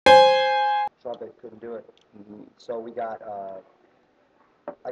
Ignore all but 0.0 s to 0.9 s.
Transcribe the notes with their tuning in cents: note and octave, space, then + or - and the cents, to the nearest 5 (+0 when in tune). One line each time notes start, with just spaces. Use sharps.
C5 +0 G#5 +0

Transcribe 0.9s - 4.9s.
trumpet couldn't do it. Mhm. So we got uh, I